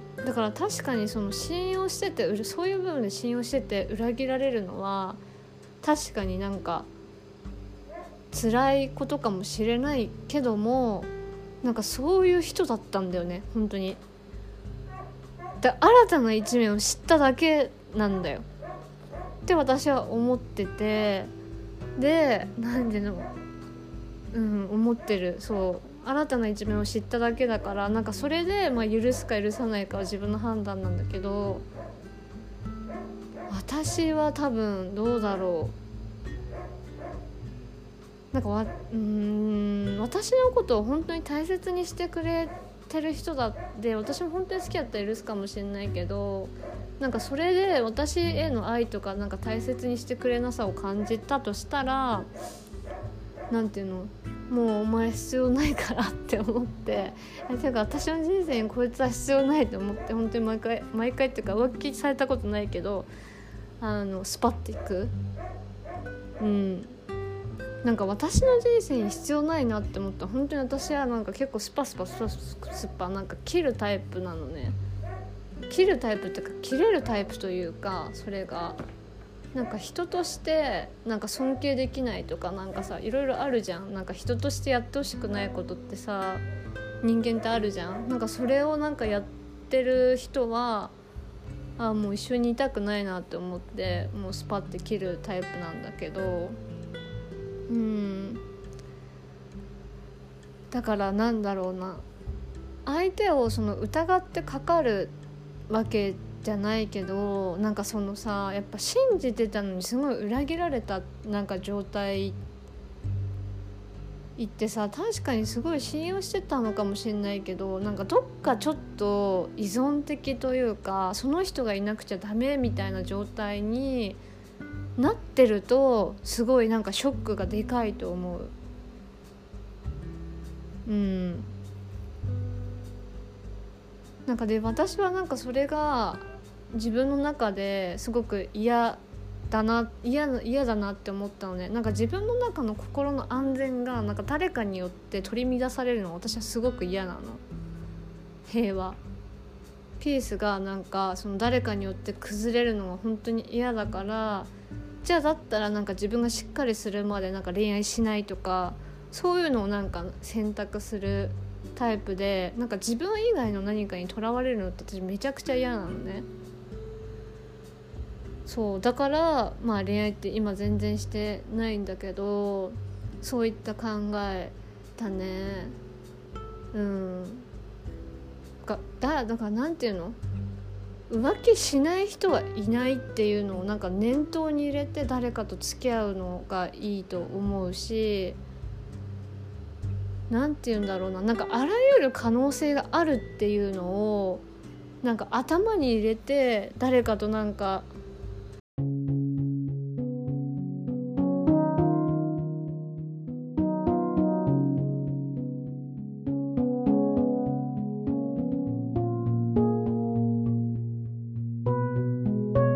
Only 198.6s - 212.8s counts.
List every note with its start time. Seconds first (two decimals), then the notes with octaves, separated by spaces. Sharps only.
198.78 C#3
199.08 C#3
199.38 C#3
199.68 C#3
199.98 B3
200.28 C#3
200.57 F#3
200.88 B3
201.17 F#3 C#4
201.47 D#3 D#4
201.78 D#3 F4
202.08 D#3
202.38 D#3
202.68 D#3
202.98 D#3
203.28 B3
203.58 F#3 D#4
203.87 B3 F4
204.17 F#3 D#4
204.47 C#3
204.78 C#3
205.07 C#3
205.37 B3
205.67 C#3
205.97 G#3
206.27 C#3 C#4
206.57 B3
206.86 G#3 C#4
207.17 B3
207.46 C#3
207.77 G#3
208.07 A#3 C#4
208.36 F3 B3
208.52 C#4
208.67 A#2
208.96 A#2 F4
209.26 A#2
209.56 A#3 G#4
209.86 A#3
210.16 A#2
210.46 A#2
210.75 A#2
211.05 A#2
211.36 A#2
211.66 B2 B4
211.96 B2
212.26 G#3
212.55 B2 C#5